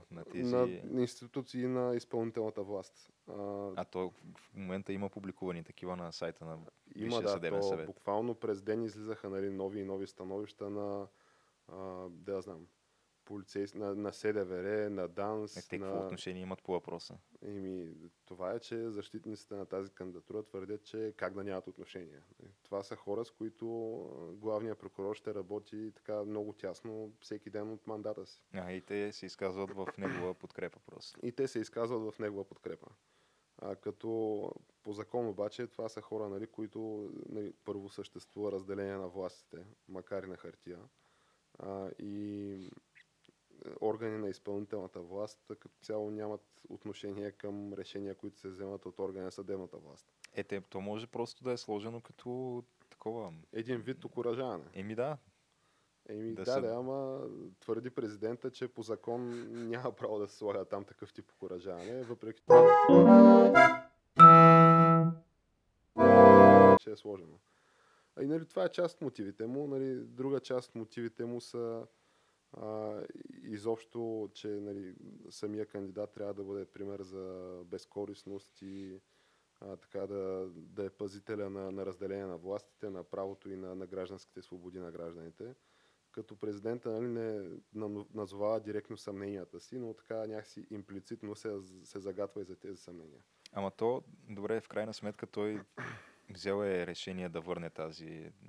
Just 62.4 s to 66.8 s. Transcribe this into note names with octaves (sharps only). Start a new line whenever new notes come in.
B2 D#3 E3 B4 G#5 B5
G#4
G2 F3 C#4 B4
G3 A#3
C3 E4 F5
E3 E6
G2 C3 A#3 E4 B4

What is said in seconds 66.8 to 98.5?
че е сложено. А и нали, това е част от мотивите му. Нали, друга част от мотивите му са а, изобщо, че нали, самия кандидат трябва да бъде пример за безкорисност и а, така да, да е пазителя на, на разделение на властите, на правото и на, на гражданските свободи на гражданите. Като президента нали, не назовава директно съмненията си, но така някакси имплицитно се, се загатва и за тези съмнения. Ама то, добре, в крайна сметка той взел е решение да върне тази,